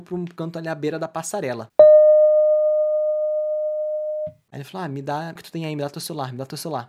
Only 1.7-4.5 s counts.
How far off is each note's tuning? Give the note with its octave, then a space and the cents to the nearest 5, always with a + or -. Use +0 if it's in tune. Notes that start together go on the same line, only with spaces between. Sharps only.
D#5 -35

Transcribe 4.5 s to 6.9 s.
Aí ele falou, ah, me dá o que tu tem aí, me dá teu celular, me dá teu celular.